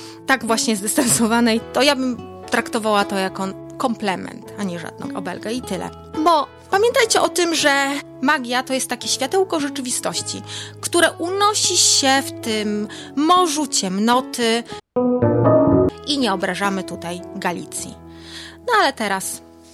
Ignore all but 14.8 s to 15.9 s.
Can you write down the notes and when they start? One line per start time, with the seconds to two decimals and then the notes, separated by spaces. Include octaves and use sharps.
14.96 B3
15.22 A#2 D4 A5
15.45 C#4 D#4 E4 A4 D5 D#5
15.72 F#2 F#3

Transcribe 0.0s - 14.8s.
tak właśnie zdystansowanej, to ja bym traktowała to jako komplement, a nie żadną obelgę i tyle. Bo pamiętajcie o tym, że magia to jest takie światełko rzeczywistości, które unosi się w tym morzu ciemnoty